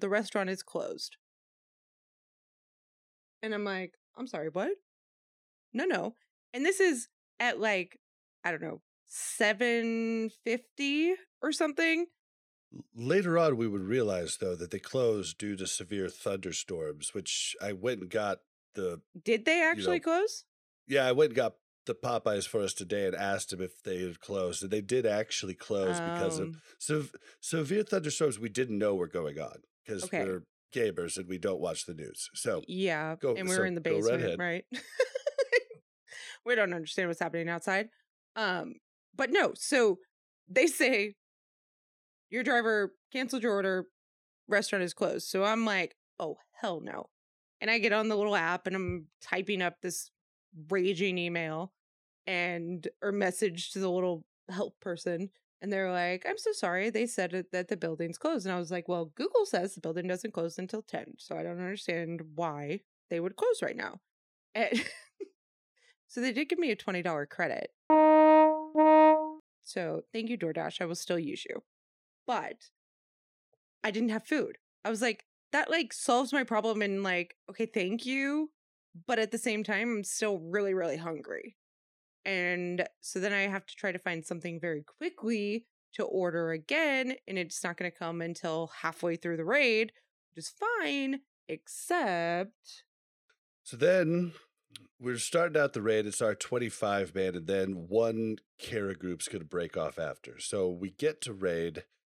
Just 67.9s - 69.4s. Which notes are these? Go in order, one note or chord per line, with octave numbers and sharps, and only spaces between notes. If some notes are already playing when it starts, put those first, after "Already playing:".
Already playing: D#4
D#4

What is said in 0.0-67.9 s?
The restaurant is closed. And I'm like, I'm sorry, what? No, no. And this is at like, I don't know, 750 or something. Later on, we would realize, though, that they closed due to severe thunderstorms, which I went and got the. Did they actually know, close? Yeah, I went and got the Popeyes for us today and asked them if they had closed. And they did actually close because Um, of sev- severe thunderstorms we didn't know were going on because Okay. we're gamers and we don't watch the news. So, Yeah, Go- and we so were in the basement, right? we don't understand what's happening outside. Um, but no, so they say your driver canceled your order, restaurant is closed. So I'm like, oh hell no. And I get on the little app and I'm typing up this raging email and or message to the little help person and they're like, I'm so sorry. They said that the building's closed. And I was like, well, Google says the building doesn't close until 10. So I don't understand why they would close right now. And so they did give me a $20 credit.